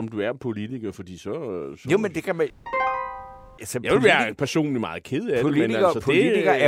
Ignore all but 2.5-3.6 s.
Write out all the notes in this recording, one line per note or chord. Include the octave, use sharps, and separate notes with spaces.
A#5
C5
G5
D#6
B5